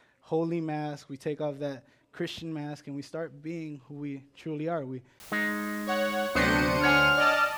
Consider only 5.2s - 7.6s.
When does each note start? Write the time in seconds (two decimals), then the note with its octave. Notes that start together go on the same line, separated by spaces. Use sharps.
5.32 G#3 D#4
5.87 C#5 F#5
6.35 D2 C3 F#3 B3 D4 C5 C#7 D#7
6.83 C#5 F#5 G#5 F6
7.17 D5 D#5 A5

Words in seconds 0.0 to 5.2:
holy mask, we take off that Christian mask, and we start being who we truly are. We